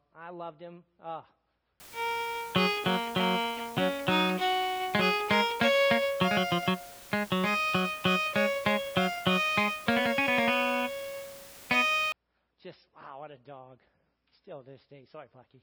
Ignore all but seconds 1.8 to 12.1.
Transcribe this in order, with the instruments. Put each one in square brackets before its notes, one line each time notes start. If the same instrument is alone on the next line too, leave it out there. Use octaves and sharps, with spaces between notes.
[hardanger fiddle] A#4
[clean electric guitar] F#3 [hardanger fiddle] G#4
[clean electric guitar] F#3 [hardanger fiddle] A#3
[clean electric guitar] F#3 [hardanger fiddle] A#3
[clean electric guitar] F#3 [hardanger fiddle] C#4
[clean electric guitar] F#3 [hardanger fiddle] D#4
[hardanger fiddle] F#4
[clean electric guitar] G#3
[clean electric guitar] F#3 [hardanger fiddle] G#4
[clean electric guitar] G#3 [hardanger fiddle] A#4
[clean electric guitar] A#3 [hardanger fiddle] C#5
[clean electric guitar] A#3
[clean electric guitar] F#3 [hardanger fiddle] F5
[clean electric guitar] G#3
F#3
F3
F#3
G#3
F#3
[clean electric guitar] G#3 [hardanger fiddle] D#5
[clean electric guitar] F#3
[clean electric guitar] F#3 [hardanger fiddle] D#5
[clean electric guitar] G#3 [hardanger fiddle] C#5
[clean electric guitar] G#3 [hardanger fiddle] C#5
[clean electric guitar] F#3 [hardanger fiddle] F5
[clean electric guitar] F#3 [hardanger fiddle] D#5
[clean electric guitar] G#3
[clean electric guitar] A#3 [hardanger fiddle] C#5
[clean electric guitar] B3
A#3
C#4
B3
A#3
B3
[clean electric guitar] B3 [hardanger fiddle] D#5